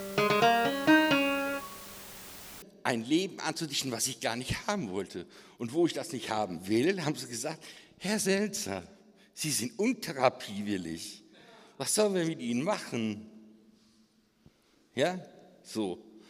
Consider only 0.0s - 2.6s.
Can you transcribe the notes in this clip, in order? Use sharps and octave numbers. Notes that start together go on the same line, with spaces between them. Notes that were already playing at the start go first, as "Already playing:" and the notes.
Already playing: G3
G#3
G#3
A#3
C#4
D#4
C#4